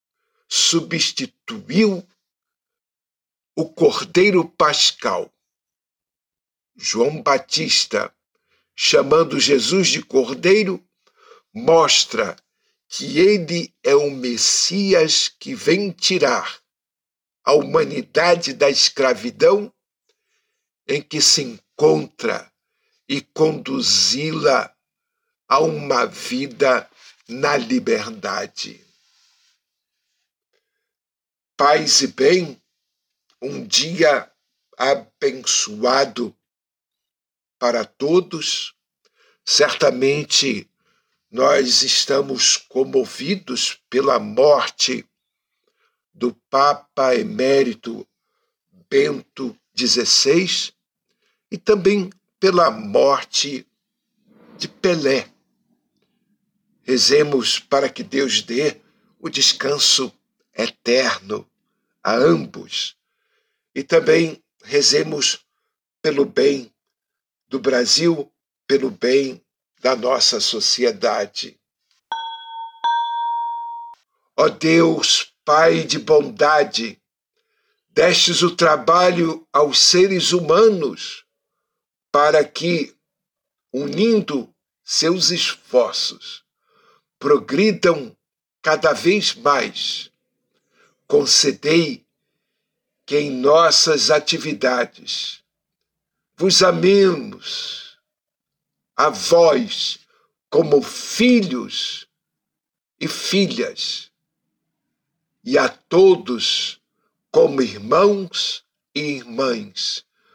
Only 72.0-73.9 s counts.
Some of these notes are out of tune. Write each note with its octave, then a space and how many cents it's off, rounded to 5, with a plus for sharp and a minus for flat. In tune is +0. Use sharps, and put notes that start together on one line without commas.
A#5 -40
A#5 +10